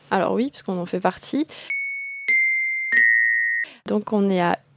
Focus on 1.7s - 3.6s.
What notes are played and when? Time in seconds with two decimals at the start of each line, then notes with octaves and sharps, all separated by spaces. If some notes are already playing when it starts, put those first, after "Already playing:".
Already playing: C#7
2.28 C7
2.92 A#6
2.97 B6